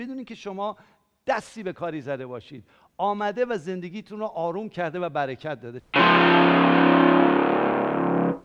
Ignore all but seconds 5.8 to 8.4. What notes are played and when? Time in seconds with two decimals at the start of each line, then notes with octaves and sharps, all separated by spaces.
5.96 C#3 F3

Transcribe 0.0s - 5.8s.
بدونید که شما دستی به کاری زده باشید. آمده و زندگیتون رو آروم کرده و برکت داده.